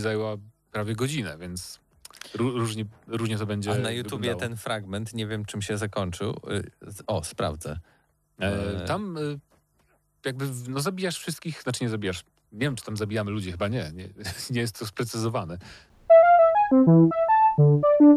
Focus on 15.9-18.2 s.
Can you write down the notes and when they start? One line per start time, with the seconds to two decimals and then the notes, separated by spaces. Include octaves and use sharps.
16.10 E5
16.23 F5
16.39 E5
16.55 G#5
16.71 C4
16.87 E3
17.11 E5
17.28 A5
17.58 D3
17.83 D5
18.00 D4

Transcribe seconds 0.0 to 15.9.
zajęła prawie godzinę, więc ró- różnie, różnie to będzie a na YouTubie wyglądało. ten fragment, nie wiem czym się zakończył. Y, O, sprawdzę. E, E, tam e, jakby no, zabijasz wszystkich, znaczy nie zabijasz. Nie wiem, czy tam zabijamy ludzi, chyba nie. Nie, nie jest to sprecyzowane.